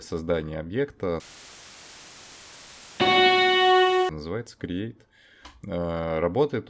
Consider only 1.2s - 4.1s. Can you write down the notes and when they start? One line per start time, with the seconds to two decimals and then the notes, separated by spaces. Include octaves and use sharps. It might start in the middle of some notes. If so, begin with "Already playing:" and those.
3.02 F#4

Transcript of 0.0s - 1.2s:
создания объекта,